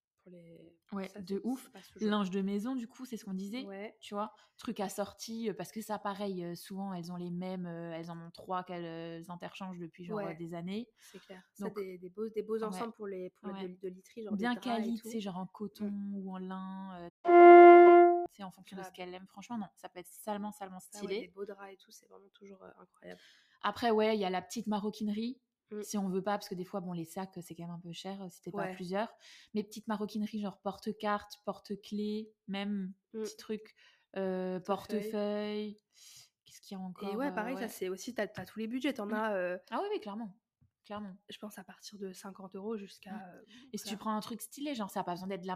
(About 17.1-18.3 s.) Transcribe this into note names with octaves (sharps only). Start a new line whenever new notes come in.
F4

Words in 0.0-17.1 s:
pour les... Ouais, ça, de ouf. Linge de maison, du coup, c'est ce qu'on disait. Ouais. tu vois, truc assorti, euh, parce que ça, pareil, euh, souvent, elles ont les mêmes, euh, elles en ont trois qu'elles interchangent depuis genre Ouais. des années. C'est clair. Ça, Donc- des, des beaux, des beaux Ouais. pour les pour Ouais. de, de literie, genre Bien quali, tu sais, genre en coton ou en lin, euh,